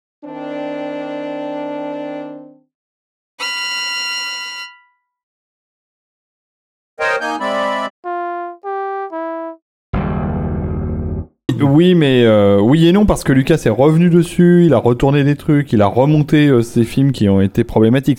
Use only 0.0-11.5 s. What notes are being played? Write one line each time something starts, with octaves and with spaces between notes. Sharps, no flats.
D#3 C4 D4
B5 F6
A#4 C5 C#5 D#5 G5
A#3 D#4 G#5 G6
G#3 C4 D5 E5 B5
F4
G4
E4
F#1 D#2 G3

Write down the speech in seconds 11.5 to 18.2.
Oui, mais euh, oui et non parce que Lucas est revenu dessus, il a retourné des trucs, il a remonté euh, ces films qui ont été problématiques.